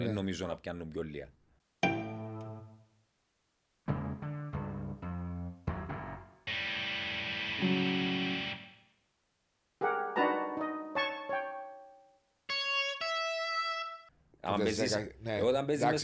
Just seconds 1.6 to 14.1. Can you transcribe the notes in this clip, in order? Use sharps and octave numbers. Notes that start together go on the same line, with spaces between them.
A1 A2 G5
E2 C#3 G#3 A#3
D3
C#2 G2
F2
D#2 A2 F#3
F#1 F#2 A#2
A2 G3
C#3 F#3
G4 G#4 A#4 F#5
D4 D#4 F#4 B4 A5 A#5
D#4 D#5
C#5 A5 C#6
C#5 G5
C#5
E5